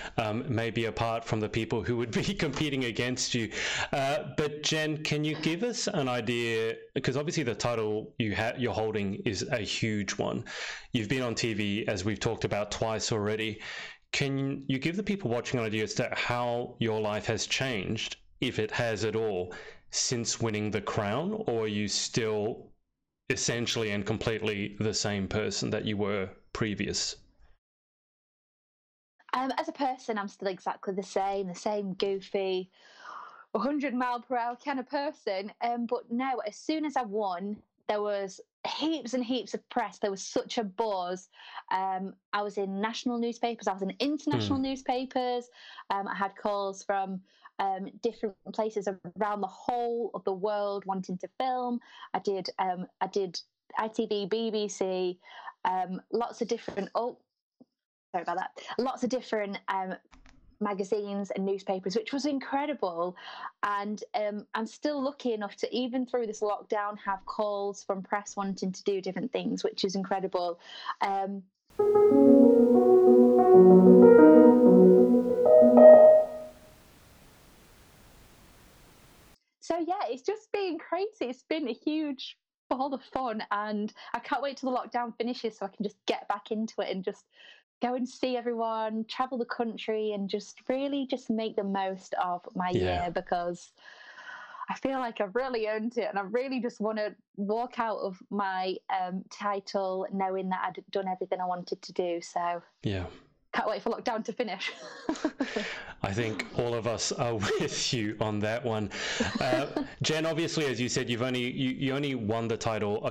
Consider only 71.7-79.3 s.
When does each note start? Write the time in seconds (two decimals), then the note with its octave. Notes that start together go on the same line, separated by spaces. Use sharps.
71.79 G#4
71.95 G#4
72.11 C#4
72.27 B3
72.43 A#4
72.59 B3
72.75 F#4
72.90 F#4
73.06 B3
73.23 F#4
73.38 F#4
73.54 F#3
73.70 F#3
73.86 B3
74.02 A#4
74.18 D#4
74.34 B3
74.49 B3
74.66 F#3
74.82 B4
74.97 B3
75.13 B4
75.29 B4
75.46 D#5
75.61 B3
75.77 D#5
75.93 D#5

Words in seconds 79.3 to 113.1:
so, yeah, it's just been crazy. It's been a huge ball the fun. And I can't wait till the lockdown finishes so I can just get back into it and just go and see everyone, travel the country, and just really just make the most of my Yeah. year because I feel like I've really earned it, and I really just want to walk out of my um, title knowing that I'd done everything I wanted to do. So Yeah. Can't wait for lockdown to finish. I think all of us are with you on that one. Uh, Jen, obviously, as you said, you've only you, you only won the title a